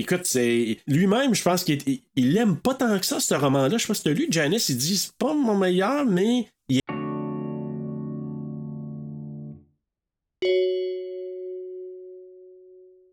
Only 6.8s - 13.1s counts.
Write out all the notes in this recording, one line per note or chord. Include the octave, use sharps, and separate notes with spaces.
F2 D3 A3 D4 F#4 C#5
F#4 C#5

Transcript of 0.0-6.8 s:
Écoute, c'est lui-même, je pense qu'il il aime pas tant que ça, ce roman-là. Je sais pas si t'as lu, Janice, il dit c'est pas mon meilleur, mais il